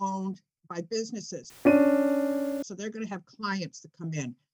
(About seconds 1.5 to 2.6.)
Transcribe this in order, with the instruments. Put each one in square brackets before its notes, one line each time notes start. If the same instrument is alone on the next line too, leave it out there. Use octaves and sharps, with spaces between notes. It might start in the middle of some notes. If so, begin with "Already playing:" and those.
[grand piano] C#4 D4 D#7